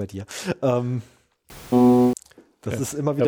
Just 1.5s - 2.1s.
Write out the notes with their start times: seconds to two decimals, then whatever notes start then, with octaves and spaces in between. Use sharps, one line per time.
1.72 B2